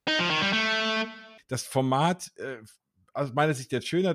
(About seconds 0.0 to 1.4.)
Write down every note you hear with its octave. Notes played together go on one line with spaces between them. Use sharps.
D#4
F3
D#3
G3
A3